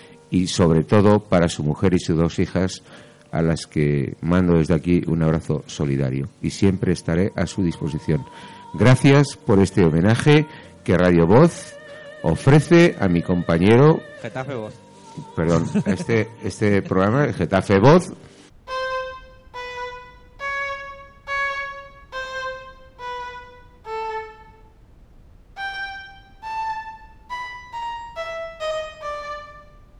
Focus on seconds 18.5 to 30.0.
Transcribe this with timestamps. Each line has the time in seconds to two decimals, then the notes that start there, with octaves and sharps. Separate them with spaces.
18.68 C5
19.55 B4
20.40 C#5
21.28 C#5
22.13 C5
23.00 B4
23.86 A4
25.58 G5
26.44 A5
27.30 B5
27.73 A#5
28.16 E5
28.60 D#5
29.02 D5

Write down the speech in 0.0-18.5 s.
y sobre todo para su mujer y sus dos hijas a las que mando desde aquí un abrazo solidario y siempre estaré a su disposición. Gracias por este homenaje que Radio Voz ofrece a mi compañero, Getafe Voz. perdón, este, este programa, el Getafe Voz,